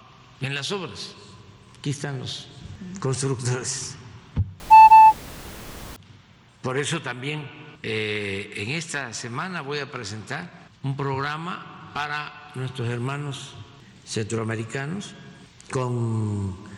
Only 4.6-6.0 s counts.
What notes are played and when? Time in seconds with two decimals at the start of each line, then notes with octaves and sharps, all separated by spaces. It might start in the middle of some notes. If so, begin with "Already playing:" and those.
4.71 A5
4.90 A5